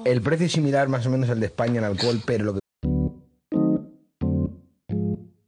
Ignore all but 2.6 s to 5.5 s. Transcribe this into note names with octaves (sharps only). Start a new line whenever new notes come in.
D2 D3 F#3 B3
D#3 F#3 A3 C4 D#4
F2 D3 F#3 A3 C4
G#2 F3 G#3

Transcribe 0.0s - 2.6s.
El precio es similar más o menos al de España en alcohol, pero lo que